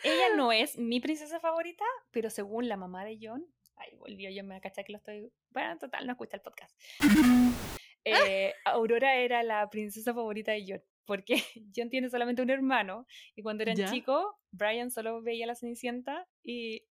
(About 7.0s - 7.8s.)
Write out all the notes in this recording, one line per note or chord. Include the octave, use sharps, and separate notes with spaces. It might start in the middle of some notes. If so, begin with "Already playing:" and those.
D4
G#3
D#4
B3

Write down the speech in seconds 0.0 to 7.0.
Ella no es mi princesa favorita, pero según la mamá de John, ay, volvió yo, me caché que lo estoy. Bueno, total, no escucha el podcast.